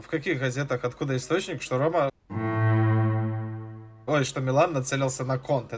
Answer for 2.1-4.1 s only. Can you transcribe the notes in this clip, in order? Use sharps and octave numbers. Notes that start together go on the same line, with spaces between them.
A2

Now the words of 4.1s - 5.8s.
Ой, что Милан нацелился на Конте.